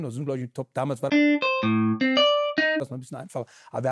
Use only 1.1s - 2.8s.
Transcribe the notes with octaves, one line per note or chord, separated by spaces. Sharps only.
D4
C5
A2
C4
D5
D#4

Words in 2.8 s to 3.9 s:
das noch ein bisschen einfacher. Aber wir